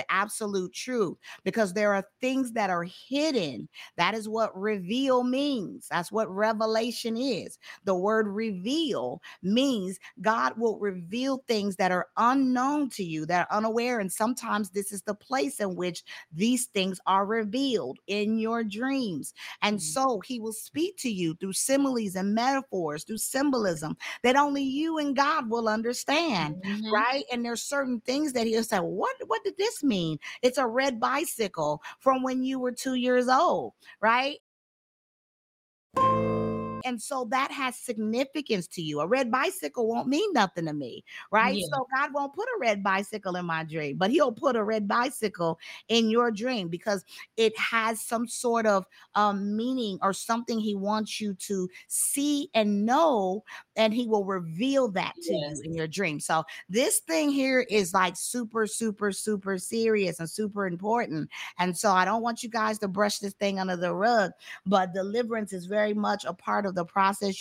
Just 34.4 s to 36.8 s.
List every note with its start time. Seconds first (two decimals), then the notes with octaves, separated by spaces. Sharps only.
35.96 A1 C5